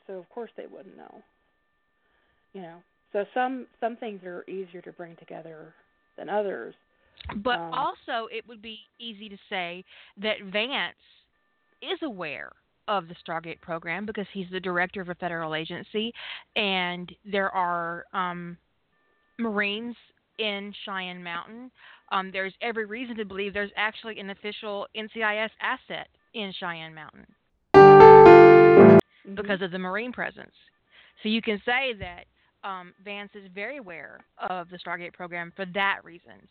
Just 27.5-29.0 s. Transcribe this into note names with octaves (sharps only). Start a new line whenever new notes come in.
D3 G3 G4
A4
F4
A2 E3 G3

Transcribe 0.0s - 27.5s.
So of course they wouldn't know. You know. So some some things are easier to bring together than others. But um, also it would be easy to say that Vance is aware of the Stargate program because he's the director of a federal agency and there are um Marines in Cheyenne Mountain. Um, there's every reason to believe there's actually an official NCIS asset in Cheyenne Mountain